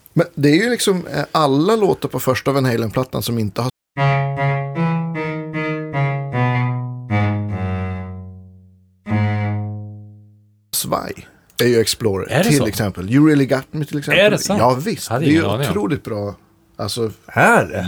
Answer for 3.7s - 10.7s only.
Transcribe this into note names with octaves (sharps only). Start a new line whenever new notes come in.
C#3
C#3
E3
D#3
D#3
C#3
B2
G#2
F#2
G#2